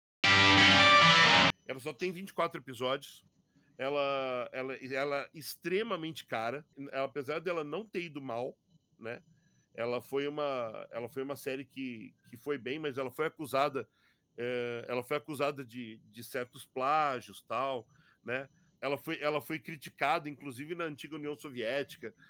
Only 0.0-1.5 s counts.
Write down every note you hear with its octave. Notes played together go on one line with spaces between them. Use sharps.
G2 G4
G3 C#4
D5
E3
F#2 A#2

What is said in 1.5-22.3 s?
Ela só tem 24 episódios. Ela, ela, ela é extremamente cara, apesar dela não ter ido mal, né? Ela foi uma, ela foi uma série que, que foi bem, mas ela foi acusada é, ela foi acusada de, de certos plágios, tal, né? Ela foi, ela foi criticada, inclusive na antiga União Soviética.